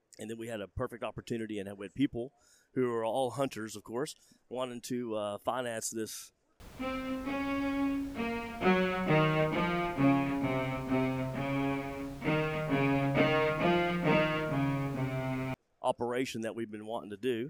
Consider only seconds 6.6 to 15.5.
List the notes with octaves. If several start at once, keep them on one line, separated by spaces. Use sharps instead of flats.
C4
C#4
A#3
F#3
D#3
F3
C#3
C3
C3
C#3
D#3
C#3
D#3
F3
D#3
C#3
C3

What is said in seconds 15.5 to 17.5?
operation that we've been wanting to do.